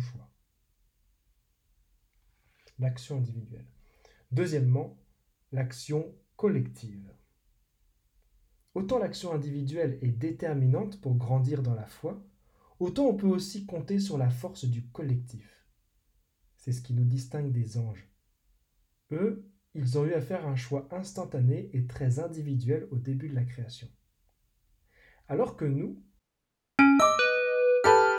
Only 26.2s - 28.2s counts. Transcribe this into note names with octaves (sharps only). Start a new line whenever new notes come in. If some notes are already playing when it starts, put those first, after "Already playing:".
C#4 D7
D#5 D6 E6
B4
G4 A4 B4 F6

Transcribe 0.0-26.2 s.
choix. L'action individuelle. Deuxièmement, l'action collective. Autant l'action individuelle est déterminante pour grandir dans la foi, autant on peut aussi compter sur la force du collectif. C'est ce qui nous distingue des anges. Eux, ils ont eu à faire un choix instantané et très individuel au début de la création. Alors que nous,